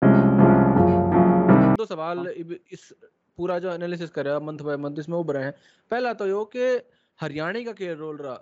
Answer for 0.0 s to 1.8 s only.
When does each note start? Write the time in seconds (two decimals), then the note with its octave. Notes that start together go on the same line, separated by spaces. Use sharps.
0.02 C2 C3 F3 G#3 C#4
0.38 C2 C3 F3 G#3 C#4
0.75 F#1 F#2 C#3 F3
1.12 F#1 F#2 C#3 F3
1.48 C2 C3 D#3 G3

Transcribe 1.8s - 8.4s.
दो सवाल हाँ। इस पूरा जो एनालिसिस करा मंथ बाय मंथ इसमें उभरे हैं। पहला तो यो कि हरियाणा का क्या रोल रहा?